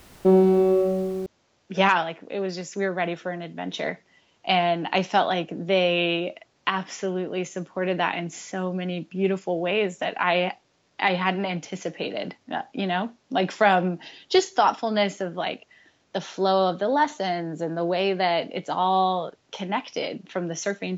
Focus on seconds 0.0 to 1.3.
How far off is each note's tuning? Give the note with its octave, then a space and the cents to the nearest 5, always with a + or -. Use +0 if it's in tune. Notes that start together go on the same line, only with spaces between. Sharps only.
F#3 +30